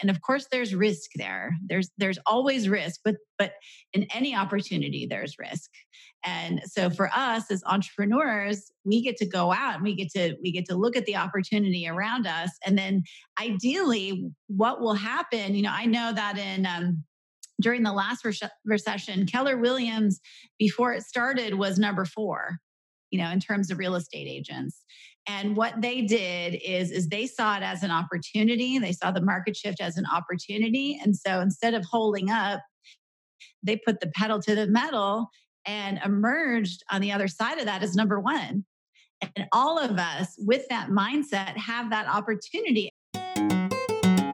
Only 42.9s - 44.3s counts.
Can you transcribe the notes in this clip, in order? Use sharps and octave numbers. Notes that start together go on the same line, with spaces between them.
F#4
G#2
F#3
C5
A4
F#3
C#3